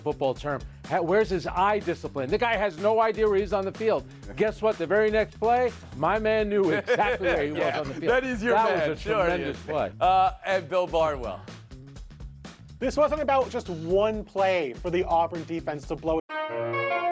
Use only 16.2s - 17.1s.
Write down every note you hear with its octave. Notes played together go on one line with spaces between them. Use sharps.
D#4
A#2
C#5
F4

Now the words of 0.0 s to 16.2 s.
football term. Where's his eye discipline? The guy has no idea where he's on the field. Guess what? The very next play, my man knew exactly where he yeah, was on the field. That is your that man. was a tremendous play. Uh, and Bill Barnwell. This wasn't about just one play for the Auburn defense to blow